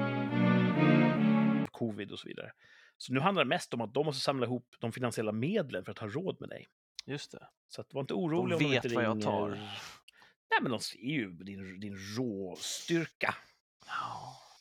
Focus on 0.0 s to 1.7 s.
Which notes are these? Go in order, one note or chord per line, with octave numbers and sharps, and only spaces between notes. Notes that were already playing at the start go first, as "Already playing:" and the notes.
Already playing: B2 G#3 C#4
B2 F#3 A#3 D4
D3 F3 A#3 D#4
D3 F#3 A3 C#4